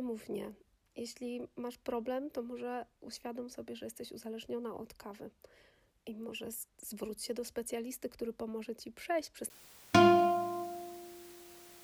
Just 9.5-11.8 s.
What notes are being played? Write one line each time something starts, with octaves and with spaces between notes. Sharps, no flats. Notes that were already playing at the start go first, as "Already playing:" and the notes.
F4